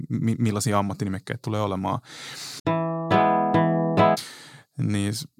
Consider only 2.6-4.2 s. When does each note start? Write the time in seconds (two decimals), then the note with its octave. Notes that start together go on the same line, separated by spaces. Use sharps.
2.67 E3
3.11 G#3 B3 E4
3.54 E3
3.97 G#3 B3 E4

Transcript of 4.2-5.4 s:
niin